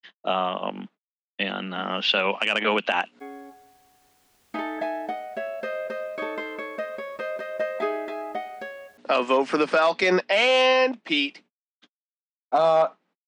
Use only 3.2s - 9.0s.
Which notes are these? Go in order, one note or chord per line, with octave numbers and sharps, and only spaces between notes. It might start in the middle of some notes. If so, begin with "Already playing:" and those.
Already playing: C#4 G#4 F#5
D#4 A4 E5 G#5
E5 G#5
D#5 F#5
C#5 E5
C5 D#5
C5 D#5
D#4 A4 C#5
C5
C#5
C5 D#5
C#5
C5 D#5
C5 D#5
C5 D#5
D#4 G#4 E5 G#5
E5 G#5
D#5 F#5
C#5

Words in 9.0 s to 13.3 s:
A vote for the Falcon and Pete. Uh